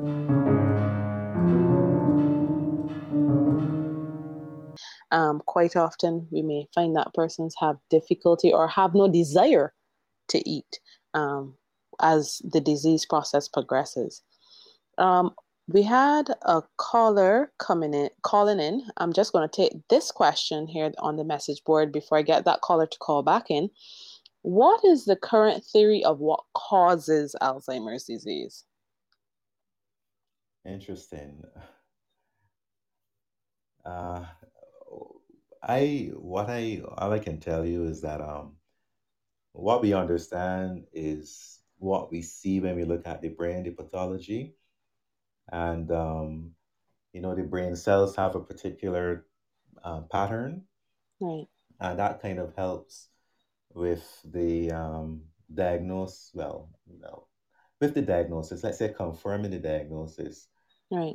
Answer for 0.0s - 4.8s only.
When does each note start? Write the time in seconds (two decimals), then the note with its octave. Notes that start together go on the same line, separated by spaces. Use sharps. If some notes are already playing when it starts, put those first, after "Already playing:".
Already playing: D3 D4
0.28 C#3 C#4
0.46 G#2 G#3
1.35 F2 F3
1.52 B2 B3
1.70 C#3 C#4
1.87 D4
1.96 D#4
2.06 D3 D4
2.36 D4
2.40 D#3 D#4
3.10 D3 D4
3.28 C#3 C#4
3.46 D#3 D#4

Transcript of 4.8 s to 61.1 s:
Um, quite often, we may find that persons have difficulty or have no desire to eat um, as the disease process progresses. Um, we had a caller coming in, calling in. I'm just going to take this question here on the message board before I get that caller to call back in. What is the current theory of what causes Alzheimer's disease? Interesting. Uh, I what I all I can tell you is that um what we understand is what we see when we look at the brain, the pathology, and um, you know the brain cells have a particular uh, pattern, Right. and that kind of helps with the um, diagnose. Well, well, with the diagnosis, let's say confirming the diagnosis. Right.